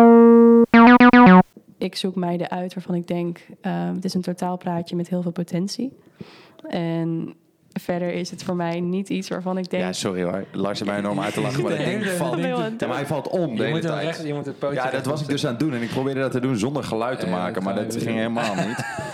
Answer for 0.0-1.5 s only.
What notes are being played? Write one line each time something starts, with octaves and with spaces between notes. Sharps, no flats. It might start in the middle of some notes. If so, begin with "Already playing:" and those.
Already playing: A#3
A#3
B3
B3
B3
F#3